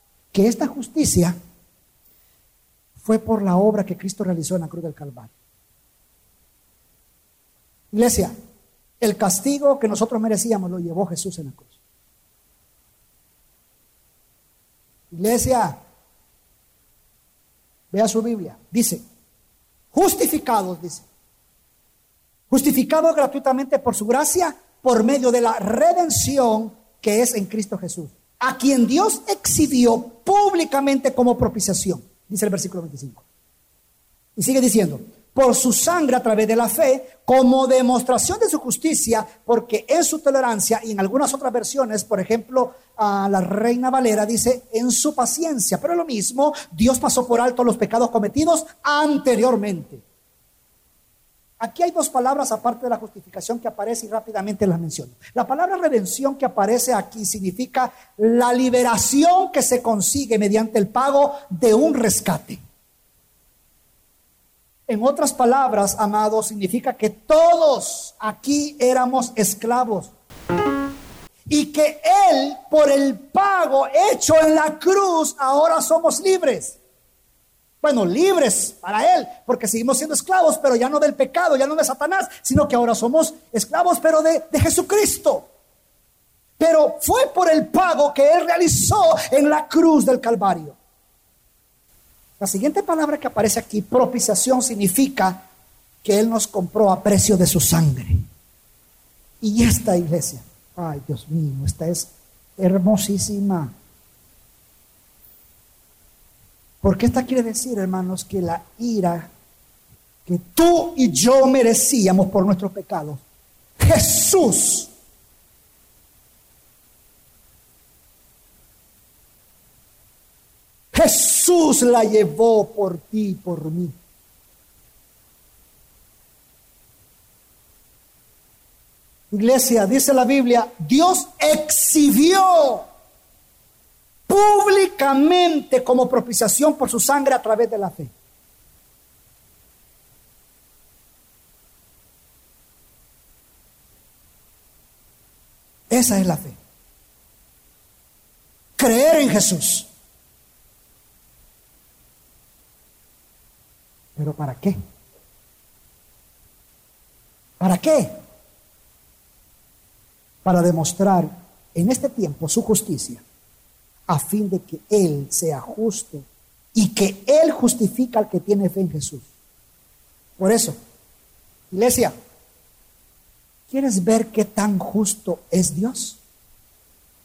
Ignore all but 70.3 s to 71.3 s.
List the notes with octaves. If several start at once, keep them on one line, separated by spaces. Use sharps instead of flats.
F3
G#4
C#4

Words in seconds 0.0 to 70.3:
que esta justicia fue por la obra que Cristo realizó en la cruz del Calvario. Iglesia, el castigo que nosotros merecíamos lo llevó Jesús en la cruz. Iglesia, vea su Biblia, dice, justificados, dice, justificado gratuitamente por su gracia, por medio de la redención que es en Cristo Jesús, a quien Dios exhibió públicamente como propiciación, dice el versículo 25. Y sigue diciendo, por su sangre a través de la fe, como demostración de su justicia, porque en su tolerancia y en algunas otras versiones, por ejemplo, a la Reina Valera dice, en su paciencia, pero lo mismo, Dios pasó por alto los pecados cometidos anteriormente. Aquí hay dos palabras aparte de la justificación que aparece y rápidamente las menciono. La palabra redención que aparece aquí significa la liberación que se consigue mediante el pago de un rescate. En otras palabras, amados, significa que todos aquí éramos esclavos